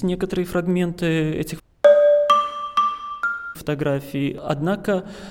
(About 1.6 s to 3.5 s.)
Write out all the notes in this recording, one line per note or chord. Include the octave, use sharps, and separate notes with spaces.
D5
D6
D6
F6